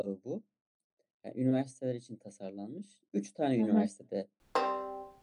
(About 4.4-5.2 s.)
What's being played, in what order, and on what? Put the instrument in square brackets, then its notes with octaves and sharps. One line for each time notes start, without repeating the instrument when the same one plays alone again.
[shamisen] G3 C4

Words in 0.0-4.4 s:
ağı bu. Yani üniversiteler için tasarlanmış. Üç tane üniversitede